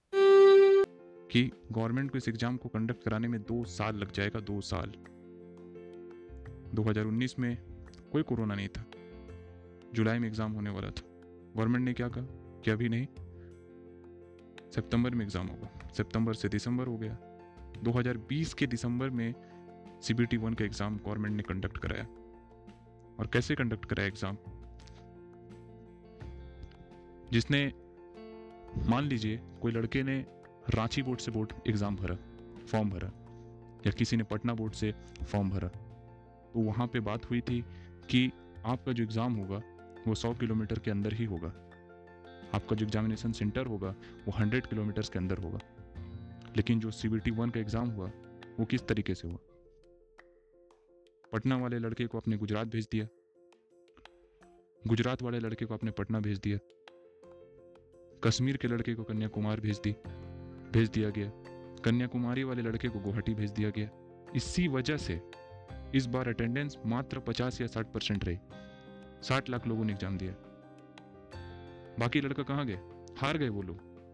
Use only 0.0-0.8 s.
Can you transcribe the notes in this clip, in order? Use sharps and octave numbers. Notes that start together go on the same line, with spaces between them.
G4